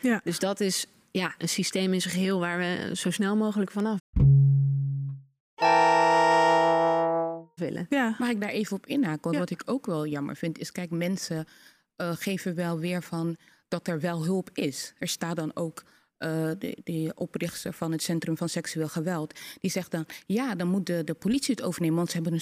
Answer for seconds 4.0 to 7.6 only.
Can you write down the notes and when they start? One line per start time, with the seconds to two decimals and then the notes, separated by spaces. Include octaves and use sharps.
4.16 C#3 C#4
5.62 E3 A#4 G5 A5